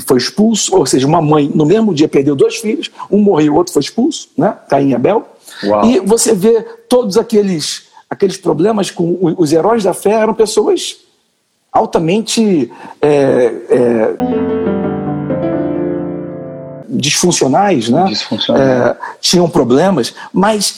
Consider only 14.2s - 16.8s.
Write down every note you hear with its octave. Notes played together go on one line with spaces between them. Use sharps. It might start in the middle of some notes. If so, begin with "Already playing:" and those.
Already playing: F2 B3
A3
F2
A3
F3
G3
D3 G3
D3
F2 C4
E4
F3 D4
F3
F3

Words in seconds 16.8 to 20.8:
disfuncionais, né? É, tinham problemas, mas